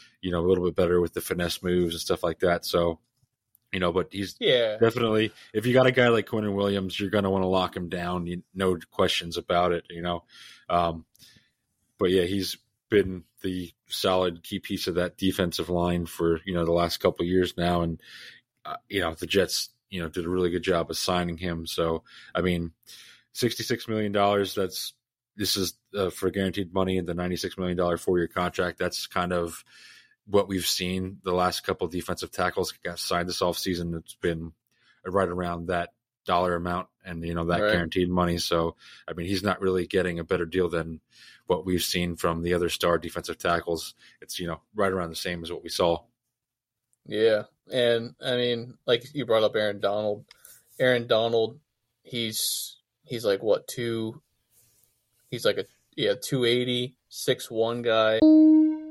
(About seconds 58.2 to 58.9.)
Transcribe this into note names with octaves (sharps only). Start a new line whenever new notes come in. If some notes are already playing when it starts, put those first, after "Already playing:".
D#4